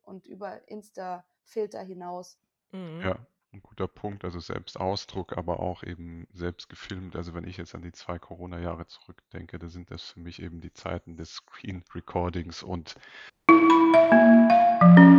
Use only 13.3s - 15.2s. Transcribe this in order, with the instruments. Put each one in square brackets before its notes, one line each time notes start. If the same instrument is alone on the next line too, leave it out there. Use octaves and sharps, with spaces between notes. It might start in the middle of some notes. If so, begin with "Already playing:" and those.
[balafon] E4
B5
E5
A#3
F5
F3
C#4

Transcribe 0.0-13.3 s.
und über Insta-Filter hinaus. Mhm. Ja, ein guter Punkt. Also Selbstausdruck, aber auch eben selbst gefilmt. Also wenn ich jetzt an die zwei Corona-Jahre zurückdenke, da sind das für mich eben die Zeiten des Screen Recordings und